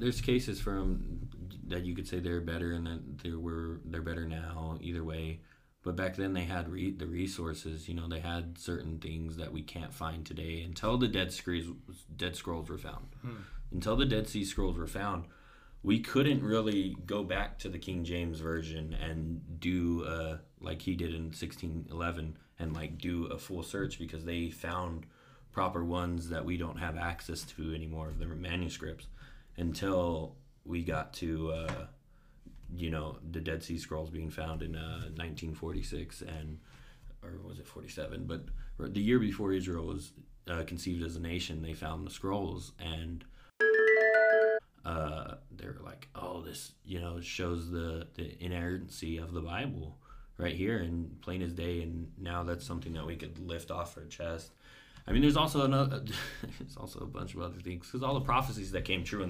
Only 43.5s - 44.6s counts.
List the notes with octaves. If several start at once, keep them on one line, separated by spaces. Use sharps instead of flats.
A4 G#6
A4 A6
B6
E5 A6
E5 F#6
A4 G#6
F#6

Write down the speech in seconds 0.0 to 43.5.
there's cases from that you could say they're better and that they were they're better now either way but back then they had re- the resources you know they had certain things that we can't find today until the dead scrolls dead scrolls were found until the dead sea scrolls were found we couldn't really go back to the king james version and do uh, like he did in 1611 and like do a full search because they found proper ones that we don't have access to anymore of the manuscripts until we got to uh, you know the Dead Sea Scrolls being found in uh, 1946 and or was it 47 but the year before Israel was uh, conceived as a nation they found the scrolls and